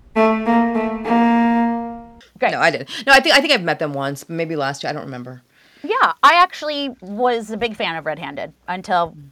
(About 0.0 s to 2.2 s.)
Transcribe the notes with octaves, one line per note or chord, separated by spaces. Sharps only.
A3
A#3
A3
A#3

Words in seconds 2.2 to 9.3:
great. No, I didn't. No, I think I think I've met them once, maybe last year. I don't remember. Yeah, I actually was a big fan of Red Handed until